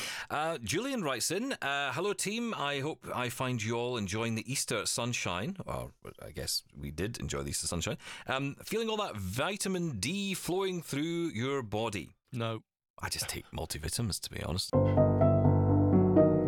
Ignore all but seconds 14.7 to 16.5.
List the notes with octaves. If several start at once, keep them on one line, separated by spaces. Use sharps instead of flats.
G1 C5
G1 D#5
G1 E5
G1
G2
F#3
D#3 D#5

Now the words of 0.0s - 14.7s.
Uh, Julian writes in, uh, "Hello team. I hope I find you all enjoying the Easter sunshine. Or I guess we did enjoy the Easter sunshine. Um, feeling all that vitamin D flowing through your body." No. I just take multivitamins, to be honest.